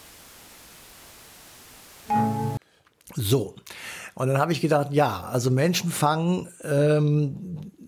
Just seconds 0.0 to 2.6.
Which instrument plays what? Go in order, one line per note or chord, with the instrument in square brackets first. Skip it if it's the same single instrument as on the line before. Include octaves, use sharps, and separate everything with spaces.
[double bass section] A2 C#3 A3 [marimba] G#5